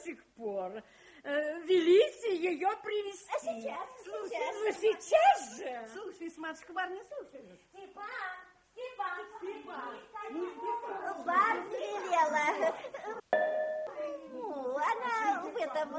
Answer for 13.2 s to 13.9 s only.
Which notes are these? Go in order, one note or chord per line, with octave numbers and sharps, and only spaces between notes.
D#5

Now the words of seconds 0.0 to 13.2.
сих пор. Э, Велите ее привести. А сейчас, сейчас. Ну, сейчас же. Слушаюсь, матушка барыня, слушаюсь. Степан, Степан, Барни велела.